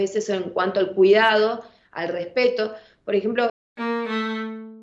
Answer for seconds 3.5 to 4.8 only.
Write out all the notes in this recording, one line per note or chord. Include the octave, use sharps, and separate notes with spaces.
A#3
A3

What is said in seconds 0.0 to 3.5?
veces en cuanto al cuidado, al respeto. Por ejemplo,